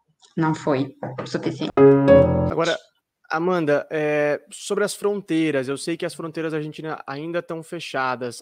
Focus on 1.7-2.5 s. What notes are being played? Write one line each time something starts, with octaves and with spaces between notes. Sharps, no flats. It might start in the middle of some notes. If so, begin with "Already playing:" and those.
C#3 G#4
F1 C#5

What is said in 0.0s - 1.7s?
não foi suficiente.